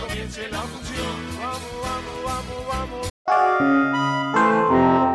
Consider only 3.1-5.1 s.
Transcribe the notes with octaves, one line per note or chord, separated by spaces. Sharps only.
F#4 G#4 D5 D#5 F5
C#3
B5
E3 A3 A4 C5
F2 C3 C4 A#5